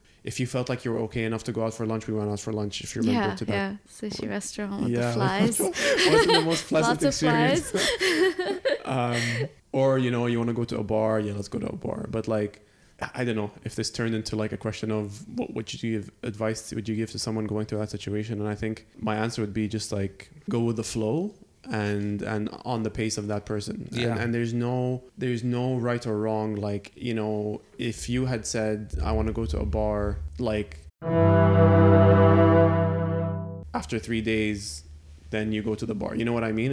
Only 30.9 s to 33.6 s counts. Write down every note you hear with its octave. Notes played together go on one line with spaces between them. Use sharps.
G2 E3